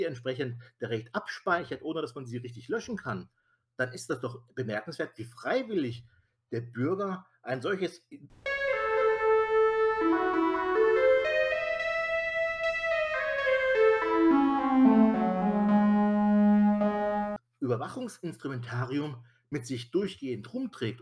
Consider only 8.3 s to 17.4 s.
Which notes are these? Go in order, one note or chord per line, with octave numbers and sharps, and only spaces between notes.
C#5
C5
A4
C5
A4
E4
F#4
E4
F#4
A4
C5
D#5
E5
E5
E5
D#5
C5
C#5
C#5
C5
A4
E4
C#4
C4
A3
F#3
G#3
G#3
G#3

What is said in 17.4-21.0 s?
Überwachungsinstrumentarium mit sich durchgehend rumträgt.